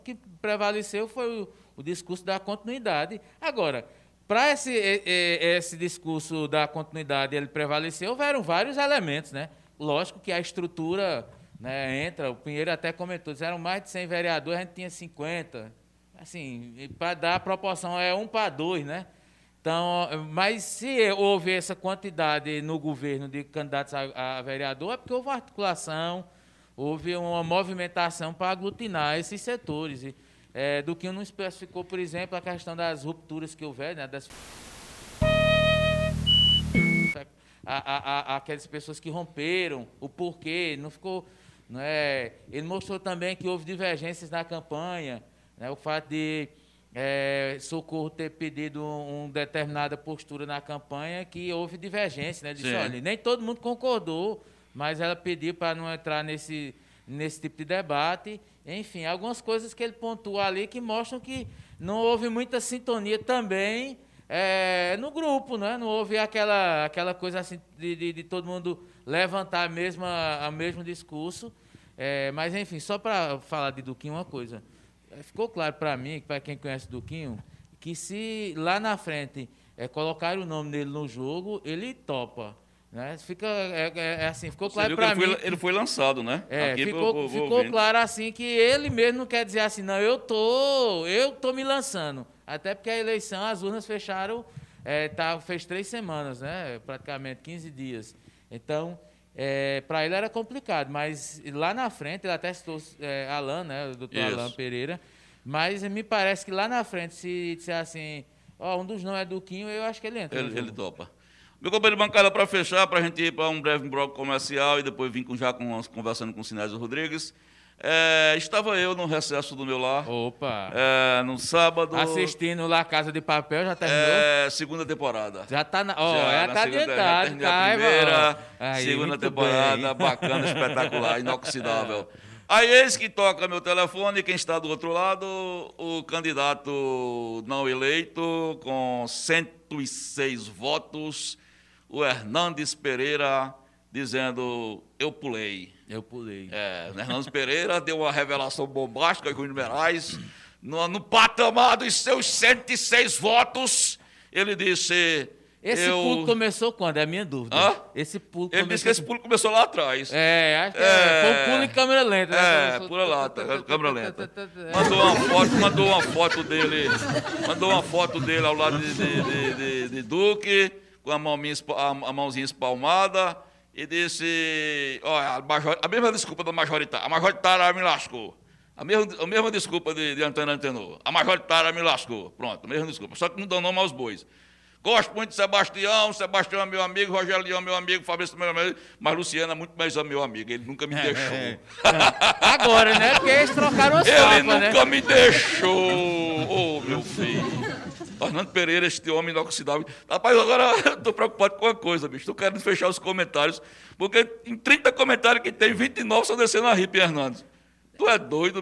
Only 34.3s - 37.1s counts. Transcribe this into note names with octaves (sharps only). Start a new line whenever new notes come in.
D#1 D#5
F#7
E3 G3 A#3 C#7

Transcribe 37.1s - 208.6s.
a, a, a, aquelas pessoas que romperam, o porquê, não ficou. Não é, ele mostrou também que houve divergências na campanha, né, o fato de é, Socorro ter pedido uma um determinada postura na campanha que houve divergência, né? Disse, olha, nem todo mundo concordou, mas ela pediu para não entrar nesse, nesse tipo de debate. Enfim, algumas coisas que ele pontua ali que mostram que não houve muita sintonia também é, no grupo, né? Não houve aquela, aquela coisa assim de, de, de todo mundo levantar a mesma, a mesmo discurso. É, mas, enfim, só para falar de Duquinho uma coisa. É, ficou claro para mim, para quem conhece Duquinho, que se lá na frente é, colocar o nome dele no jogo, ele topa. Né? Fica, é, é, é assim, ficou claro para mim. Foi, ele foi lançado, né? É, Aqui ficou, pro, pro, ficou claro assim que ele mesmo não quer dizer assim, não, eu tô, eu tô me lançando. Até porque a eleição, as urnas fecharam, é, tá, fez três semanas, né? Praticamente 15 dias. Então, é, para ele era complicado, mas lá na frente, ele até citou é, Alan, né, o doutor Isso. Alan Pereira, mas me parece que lá na frente, se disser assim, ó, um dos nomes é Duquinho, eu acho que ele entra. Ele, ele topa. Meu companheiro de bancada, para fechar, para a gente ir para um breve bloco comercial e depois vir com, já com, conversando com o Sinésio Rodrigues. É, estava eu no recesso do meu lar. Opa! É, no sábado. Assistindo lá Casa de Papel, já terminou? É, segunda temporada. Já está na. Ó, já, já tá adiantado, já primeira, Aí, segunda temporada, bem. bacana, espetacular, inoxidável. Aí eis que toca meu telefone, quem está do outro lado, o candidato não eleito, com 106 votos, o Hernandes Pereira, dizendo: Eu pulei. Eu pulei. É, Hernandes Pereira deu uma revelação bombástica com os numerais. No, no patamar dos seus 106 votos, ele disse. Esse eu... pulo começou quando? É a minha dúvida. Hã? Esse pulo Ele começou... disse que esse pulo começou lá atrás. É, acho que é... foi um pulo em câmera lenta. Né? É, pula lá, câmera lenta. Mandou uma foto, mandou uma foto dele, mandou uma foto dele ao lado de, de, de, de, Duque, com a, mãozinha, a mãozinha espalmada e disse: olha, a, major, a mesma desculpa da majoritária, a majoritária me lascou. A mesma, a mesma desculpa de, de Antônio Antenor. A majoritária me lascou. Pronto, a mesma desculpa. Só que não deu nome aos bois. Gosto muito de Sebastião, Sebastião é meu amigo, Rogério Leão é meu amigo, Fabrício é meu amigo, mas Luciano é muito mais meu amigo, ele nunca me é, deixou. É, Agora, né? Porque eles trocaram os Ele papas, nunca né? me deixou, ô oh, meu filho. Fernando Pereira, este homem inoxidável. Rapaz, agora eu estou preocupado com uma coisa, bicho. Estou querendo fechar os comentários, porque em 30 comentários que tem, 29 estão descendo a ripa, Hernandes. Tu é doido,